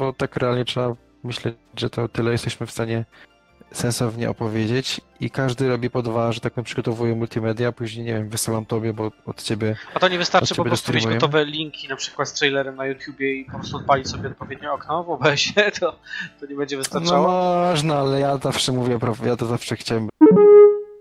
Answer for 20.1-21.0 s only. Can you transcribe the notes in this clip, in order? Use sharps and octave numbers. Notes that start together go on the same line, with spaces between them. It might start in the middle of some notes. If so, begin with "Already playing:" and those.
D#4
A4
F#3
G#4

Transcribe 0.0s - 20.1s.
bo tak realnie trzeba myśleć, że to tyle jesteśmy w stanie sensownie opowiedzieć i każdy robi po dwa, że tak powiem, przygotowuje multimedia, później, nie wiem, wysyłam tobie, bo od ciebie A to nie wystarczy po prostu mieć gotowe linki, na przykład z trailerem na YouTubie i po prostu odpalić sobie odpowiednie okno w OBS-ie, to, to nie będzie No wystarczało? można, ale ja zawsze mówię, ja to zawsze chciałem